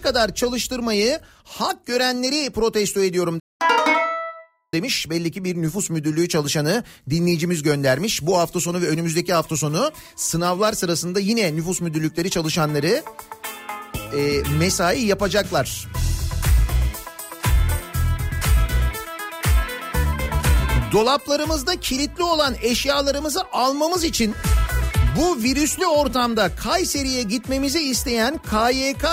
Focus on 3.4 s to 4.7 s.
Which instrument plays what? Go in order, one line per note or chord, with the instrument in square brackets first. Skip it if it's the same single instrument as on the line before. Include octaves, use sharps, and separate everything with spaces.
[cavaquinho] E4
A#4
D#5
D#4
E5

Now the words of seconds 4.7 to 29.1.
demiş. Belli ki bir nüfus müdürlüğü çalışanı dinleyicimiz göndermiş. Bu hafta sonu ve önümüzdeki hafta sonu sınavlar sırasında yine nüfus müdürlükleri çalışanları e, mesai yapacaklar. Dolaplarımızda kilitli olan eşyalarımızı almamız için bu virüslü ortamda Kayseri'ye gitmemizi isteyen KYK